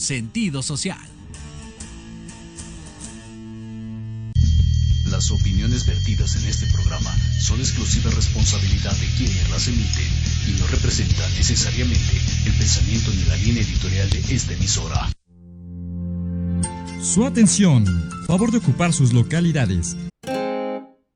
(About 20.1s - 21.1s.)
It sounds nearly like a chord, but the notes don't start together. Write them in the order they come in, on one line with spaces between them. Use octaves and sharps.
A#3 C4 D#4 G#3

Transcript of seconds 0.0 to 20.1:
sentido social. Las opiniones vertidas en este programa son exclusiva responsabilidad de quienes las emiten y no representan necesariamente el pensamiento ni la línea editorial de esta emisora. Su atención, favor de ocupar sus localidades.